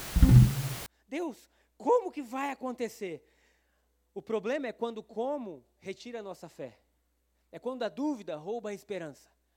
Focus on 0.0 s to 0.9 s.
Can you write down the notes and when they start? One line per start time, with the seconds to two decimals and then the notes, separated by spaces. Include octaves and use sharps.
0.16 A3
0.22 C4
0.29 B2
0.35 G#3
0.42 C#3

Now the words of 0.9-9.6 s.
Deus, como que vai acontecer? O problema é quando como retira a nossa fé. É quando a dúvida rouba a esperança.